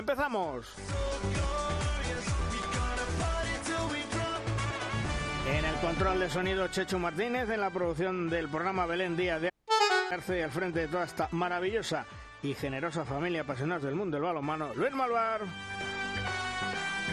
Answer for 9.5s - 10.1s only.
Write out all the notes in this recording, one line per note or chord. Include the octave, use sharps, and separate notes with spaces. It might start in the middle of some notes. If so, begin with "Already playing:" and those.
A4
G#4
F#4